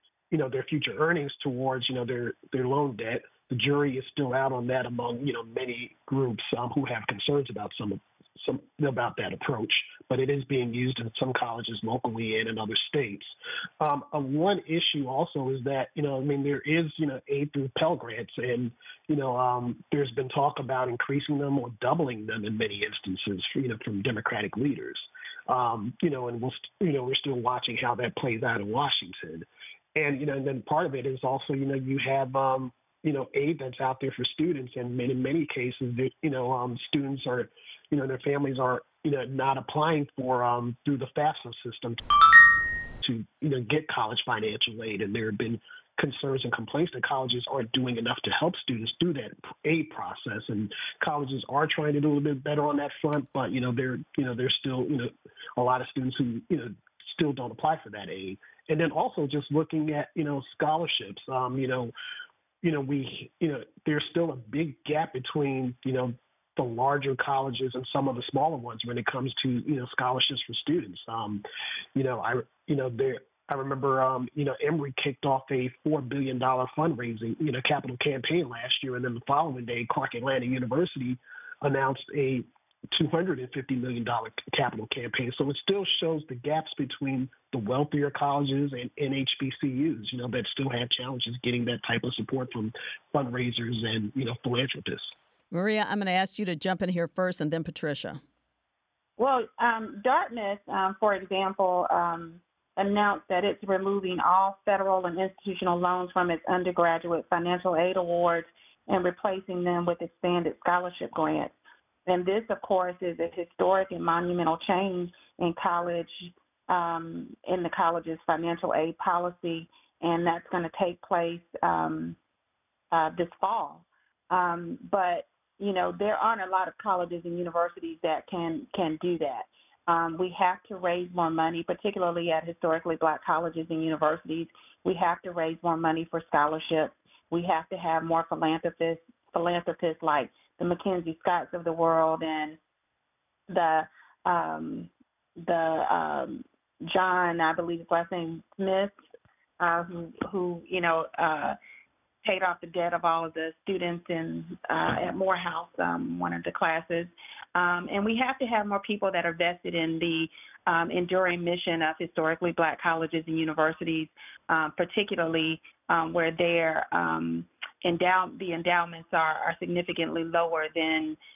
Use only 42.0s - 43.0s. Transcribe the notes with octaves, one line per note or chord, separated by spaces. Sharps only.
D6
E6
A#6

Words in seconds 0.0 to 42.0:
you know their future earnings towards you know their their loan debt. The jury is still out on that among you know many groups um, who have concerns about some some about that approach, but it is being used in some colleges locally and in other states. Um, uh, one issue also is that you know, I mean, there is you know aid through Pell Grants, and you know, um, there's been talk about increasing them or doubling them in many instances, you know, from Democratic leaders. Um, you know, and we'll you know we're still watching how that plays out in Washington, and you know, and then part of it is also you know you have um, you know aid that's out there for students, and in many cases, you know, um, students are you know, their families are, you know, not applying for um, through the FAFSA system